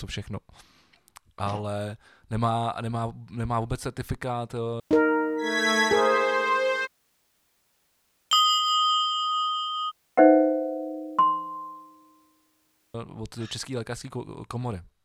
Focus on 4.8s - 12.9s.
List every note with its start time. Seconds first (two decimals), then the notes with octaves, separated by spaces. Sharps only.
4.91 D#4 A#4
5.37 A3 G#6 B6
5.91 G#4 A#4 C5
8.31 D#6 G7
10.17 D#4 B4 C5 E5 F#5
11.19 C6